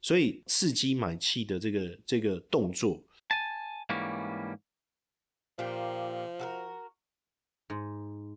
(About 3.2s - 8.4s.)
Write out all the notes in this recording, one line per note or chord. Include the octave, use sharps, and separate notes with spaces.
G#5 A5
G#2 E3 G3 A#3 C#4
A#2 F3 A#3 G4
F#4 A4 A#4
G#2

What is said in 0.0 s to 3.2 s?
所以刺激买气的这个这个动作。